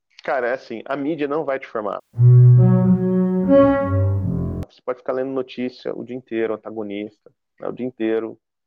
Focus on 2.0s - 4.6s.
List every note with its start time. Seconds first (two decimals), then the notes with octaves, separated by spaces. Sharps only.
2.16 B2
2.57 F#3
2.87 F#3
3.47 C#4
3.80 G2
4.25 F1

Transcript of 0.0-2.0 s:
Cara, é assim, a mídia não vai te formar.